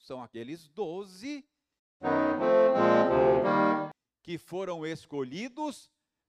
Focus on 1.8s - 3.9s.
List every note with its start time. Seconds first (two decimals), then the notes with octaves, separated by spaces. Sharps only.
2.02 F#2 D#3 F#3 B3 D#4
2.38 F3 A3 C4
2.74 A#2 F3 G#3 C4
3.08 D2 C3 F3
3.43 D#3 G3 A#3